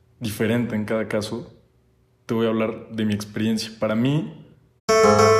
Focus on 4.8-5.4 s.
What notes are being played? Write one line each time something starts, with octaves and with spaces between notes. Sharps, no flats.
A3
G#2
A3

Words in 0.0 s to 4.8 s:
diferente en cada caso. Te voy a hablar de mi experiencia. Para mí,